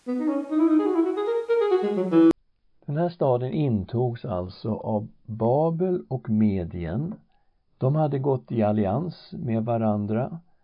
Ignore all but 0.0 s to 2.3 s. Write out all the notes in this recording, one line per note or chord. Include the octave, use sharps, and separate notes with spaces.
B3
D#4
C#4
D#4
E4
D#4
G#4
F#4
E4
F#4
G#4
A#4
A#4
G#4
F#4
G#3
F#3
E3